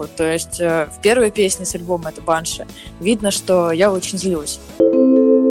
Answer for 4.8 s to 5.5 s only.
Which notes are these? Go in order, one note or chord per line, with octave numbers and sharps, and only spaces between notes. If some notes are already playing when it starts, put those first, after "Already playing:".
Already playing: E4 A4 C5
C4
A4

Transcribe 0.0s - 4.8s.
То есть а, в первой песне с альбома это Банши видно, что я очень злюсь.